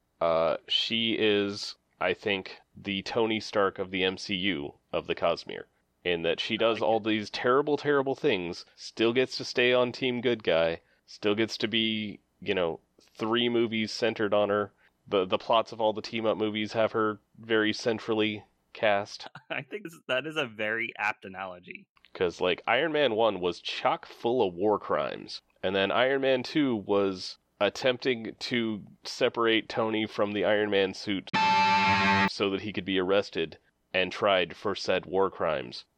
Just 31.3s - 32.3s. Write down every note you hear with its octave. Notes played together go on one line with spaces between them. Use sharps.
G3 A5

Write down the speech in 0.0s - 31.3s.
Uh, she is, I think, the Tony Stark of the MCU of the Cosmere. In that she does like all these terrible, terrible things, still gets to stay on Team Good Guy, still gets to be, you know, three movies centered on her. The the plots of all the team up movies have her very centrally cast. I think this, that is a very apt analogy. Because, like, Iron Man 1 was chock full of war crimes. And then Iron Man 2 was attempting to separate Tony from the Iron Man suit